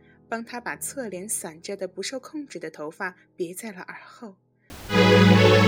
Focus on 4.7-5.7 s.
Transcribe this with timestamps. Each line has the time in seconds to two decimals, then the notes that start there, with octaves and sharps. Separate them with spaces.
4.87 G#2 F#3 G#4 B4
5.33 A4 C#5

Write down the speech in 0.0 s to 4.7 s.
帮他把侧脸散着的不受控制的头发别在了耳后。